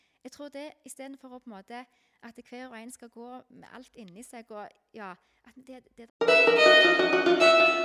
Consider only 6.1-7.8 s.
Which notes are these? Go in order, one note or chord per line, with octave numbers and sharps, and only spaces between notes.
A#4
B4 E5
A#4
D#5
F#4
F4
F#4
F#4
F4
F#4 E5
F4